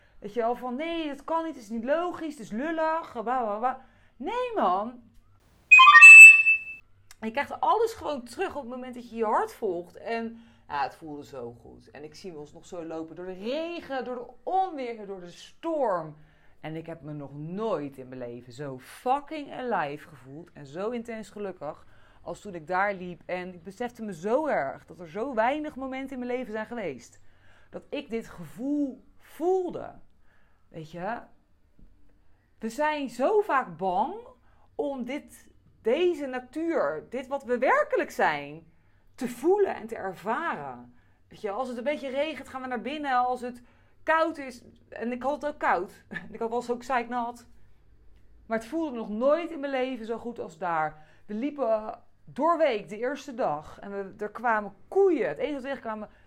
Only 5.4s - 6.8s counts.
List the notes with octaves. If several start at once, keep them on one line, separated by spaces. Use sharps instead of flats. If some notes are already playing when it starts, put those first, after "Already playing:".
D#7
C6
D6
A#6
E7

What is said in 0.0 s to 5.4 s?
Dat je al van nee, dat kan niet, het is niet logisch, het is lullig. Blah, blah, blah. Nee man,